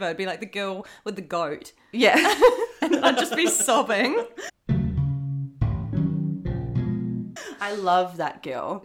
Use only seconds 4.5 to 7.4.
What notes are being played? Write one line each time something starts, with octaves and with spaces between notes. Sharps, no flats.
D#2 C#3 F#3 A3
C#3
A1 A2 D3
D#3 F#3 C#4
A#1 C#3 F3
B2 F3 F#3 G#3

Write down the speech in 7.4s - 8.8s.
I love that girl.